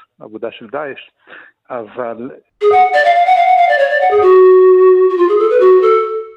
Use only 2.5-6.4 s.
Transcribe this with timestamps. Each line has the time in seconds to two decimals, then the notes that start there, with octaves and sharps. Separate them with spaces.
2.61 G#4
2.72 F#5
2.94 D5
3.05 F5
3.16 F5
3.26 F#5
3.37 F5
3.47 F#5
3.57 F5
3.68 D5
3.79 C#5
3.90 D5
4.01 F#5
4.11 G#4
4.22 F#4
5.09 F#4
5.17 F4
5.29 G#4
5.39 A4
5.50 B4
5.60 F#4
5.81 A4